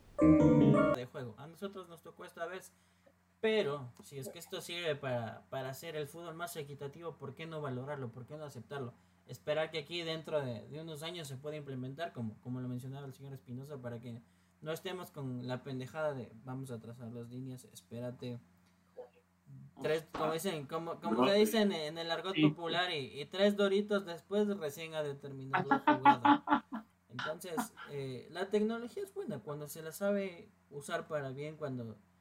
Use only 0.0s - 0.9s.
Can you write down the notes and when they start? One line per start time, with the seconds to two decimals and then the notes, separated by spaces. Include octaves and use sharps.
0.19 E2 D#3 C5 D5
0.39 D3 D#3 A#3 A#4 B4
0.60 C#3 G#3 A#3
0.74 D5 D#5 C#6 F6